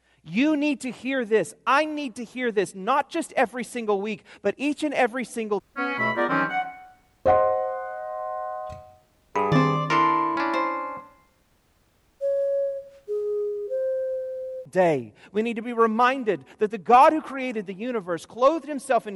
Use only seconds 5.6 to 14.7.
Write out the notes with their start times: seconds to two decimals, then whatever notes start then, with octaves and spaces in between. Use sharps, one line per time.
5.77 B3 C#4
5.98 C#2 B2 A3 E5 B5
6.16 G#3 B3 F4 G4 A#4 D5
6.29 D#3 E3 F#3 G3 C4 C#4
6.50 F#5
7.26 C5 D#5 F#5 C6
9.36 G2 G#4 B5 D#6
9.52 D#3 C4 C5 D5
9.90 D4 E4 A4 A#4 C6
10.37 C#4 D4
10.54 C5
12.21 C#5
13.08 G#4
13.69 C5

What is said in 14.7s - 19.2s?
day. We need to be reminded that the God who created the universe clothed himself in